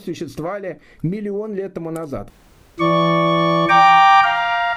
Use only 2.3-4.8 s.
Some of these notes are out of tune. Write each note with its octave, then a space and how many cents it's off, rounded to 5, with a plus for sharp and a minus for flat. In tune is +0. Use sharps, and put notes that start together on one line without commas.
E3 +20 D5 +0 C#6 +0
G5 +0 A#5 +0 D6 +0
F5 +0 A#5 +15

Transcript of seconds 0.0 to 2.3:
существовали миллион лет тому назад.